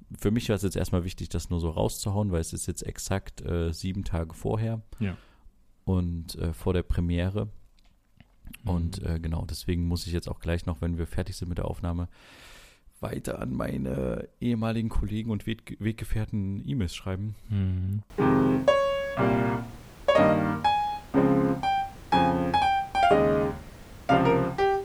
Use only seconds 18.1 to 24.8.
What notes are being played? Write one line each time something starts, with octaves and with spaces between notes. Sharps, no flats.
F2 C3 D#3 G#3
C#5
C2 A#2 G3 A#3
C#5
G2 D#3 A#3 D#5
G#5
C#2 C#3 F3 G#3 C4
G5
F2 C#3 F3 G#5
G#5
G5
G5
F5
D#2 C#3 G#3 D#5
C#2 C3 F3 C4 F5
A#4
G4